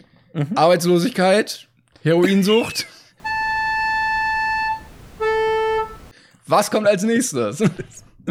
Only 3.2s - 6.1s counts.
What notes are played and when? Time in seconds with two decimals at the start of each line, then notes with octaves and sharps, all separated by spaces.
3.25 A5
5.21 A4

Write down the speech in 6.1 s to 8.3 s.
Was kommt als nächstes?